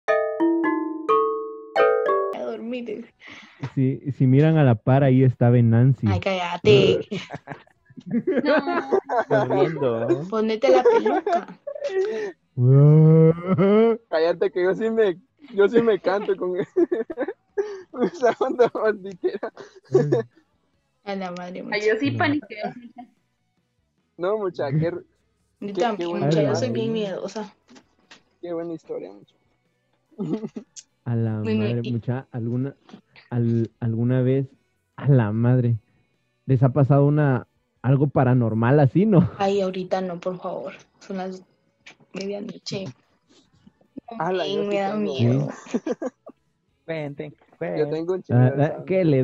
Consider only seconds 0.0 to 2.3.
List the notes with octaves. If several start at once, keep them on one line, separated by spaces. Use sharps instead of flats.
A4 D#5 E5 G5
E4
D#4 F#4
A4 C#6
A4 B4 C#5 E5 G5
G4 D5